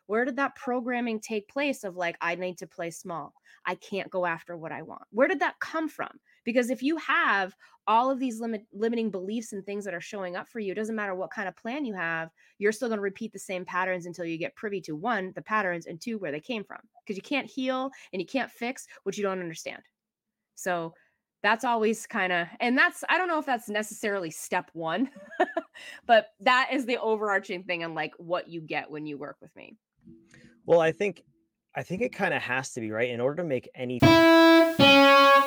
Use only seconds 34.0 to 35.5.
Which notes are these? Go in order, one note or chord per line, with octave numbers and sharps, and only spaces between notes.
E4
C#4